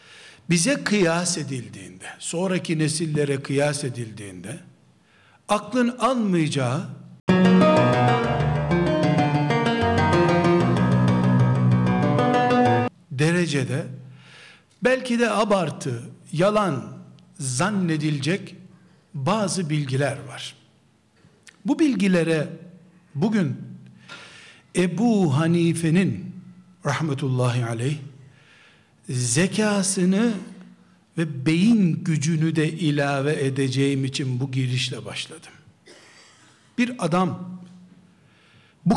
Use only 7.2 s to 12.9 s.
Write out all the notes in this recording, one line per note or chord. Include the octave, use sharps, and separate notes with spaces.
F#3
A#3
D#4
B2
B2
A#3
D2
D2
D2
F3
D#4
D3
D3
D3
A#3
A#3
F#2
D#3
F3
F3
F3
B1
B1
B1
B1
B1
B1
B1
B1
B2
D3
B3
B3
B3
A#2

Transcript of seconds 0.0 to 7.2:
bize kıyas edildiğinde, sonraki nesillere kıyas edildiğinde aklın almayacağı